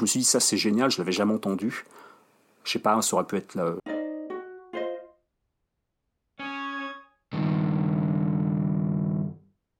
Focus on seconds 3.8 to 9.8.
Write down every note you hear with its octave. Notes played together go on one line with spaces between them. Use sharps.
D#4 C5 D5 D#5
F#4
F4 C5 D#5
C#4 C#5 G#5 D#6 G#6
G2 D#3